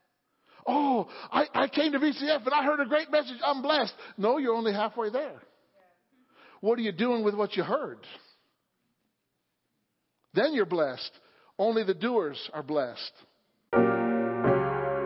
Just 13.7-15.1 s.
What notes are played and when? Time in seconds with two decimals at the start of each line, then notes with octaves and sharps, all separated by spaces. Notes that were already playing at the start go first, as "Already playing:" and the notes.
13.73 A#2 F#3 C#4 G4 A#4
14.44 C#2 C#3 F#3 C#4 G4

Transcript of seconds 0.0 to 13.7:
Oh, I, I came to VCF and I heard a great message. I'm blessed. No, you're only halfway there. What are you doing with what you heard? Then you're blessed. Only the doers are blessed.